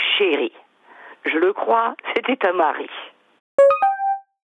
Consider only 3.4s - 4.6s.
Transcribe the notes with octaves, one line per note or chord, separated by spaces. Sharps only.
C#5
D#6
G5